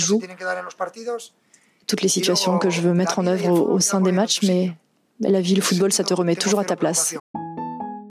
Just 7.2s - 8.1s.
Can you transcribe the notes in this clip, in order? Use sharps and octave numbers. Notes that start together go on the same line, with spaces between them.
E3 G#5
B3 A5
G#3 G#5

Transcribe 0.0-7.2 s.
jouent, toutes les situations que je veux mettre en œuvre au, au sein des matchs, mais la vie, le football, ça te remet toujours à ta place.